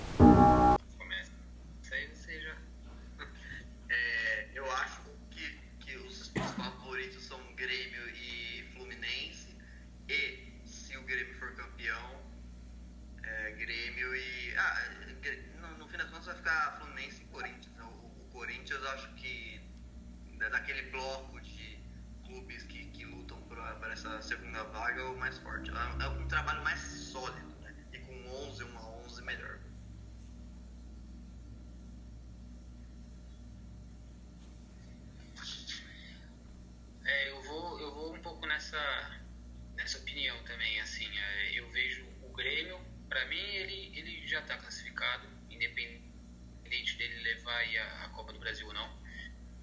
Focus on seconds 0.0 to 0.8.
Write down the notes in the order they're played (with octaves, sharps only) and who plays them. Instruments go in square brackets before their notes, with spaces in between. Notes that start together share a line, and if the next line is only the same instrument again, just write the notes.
[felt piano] B1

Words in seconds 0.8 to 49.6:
Começa. Isso aí você já. É, eu acho que, que os, os Grêmio e Fluminense. E se o Grêmio for campeão, é, Grêmio e. Ah, no, no fim das contas vai ficar Fluminense e Corinthians. O, Corinthians eu acho que daquele bloco de clubes que, que lutam para essa segunda vaga é o mais forte. É, é um trabalho mais sólido, né? E com 11, 1 a 11 melhor. É, eu vou, eu vou um pouco nessa, nessa opinião também, assim, é, eu vejo o Grêmio, para mim ele, ele já está classificado, independente dele levar a, a, Copa do Brasil ou não.